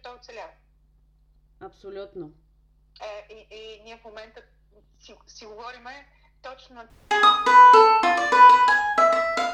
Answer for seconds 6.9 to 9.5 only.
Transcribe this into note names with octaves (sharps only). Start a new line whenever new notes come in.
G#4
D#6
B4
A4
F4
D5
B4
B4
G#5
E5
E5
F5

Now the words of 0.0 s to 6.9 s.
той оцелява. Абсолютно. Е, и, и ние в момента си, си говориме точно на